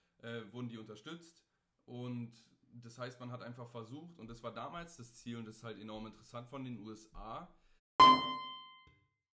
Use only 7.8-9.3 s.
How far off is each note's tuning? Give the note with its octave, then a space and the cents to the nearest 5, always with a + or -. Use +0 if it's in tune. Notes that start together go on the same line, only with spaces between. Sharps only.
C6 -20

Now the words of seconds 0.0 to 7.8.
äh, wurden die unterstützt. Und das heißt, man hat einfach versucht, und das war damals das Ziel, und das ist halt enorm interessant von den USA,